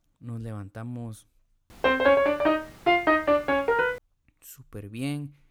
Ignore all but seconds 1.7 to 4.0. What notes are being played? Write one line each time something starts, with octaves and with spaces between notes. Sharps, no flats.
C4 C5
C5
C#4 C#5
C#5
D4 D5
D5
D#4 D#5
F4 F5
D#4 D#5
D4 D5
C#4 C#5
A#4
B4